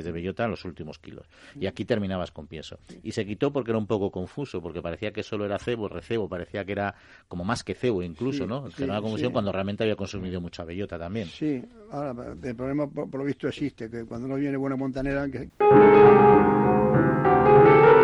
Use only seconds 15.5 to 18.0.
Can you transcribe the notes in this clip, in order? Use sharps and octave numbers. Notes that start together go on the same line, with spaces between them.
G#4
C3 D#3 G#3
A4
G#4
C2 G4
G#4
C3 D#3 G#3
D2
C3 E3
D2 G4
G#4
C3 E3
G4 A4
A#4
A4 B4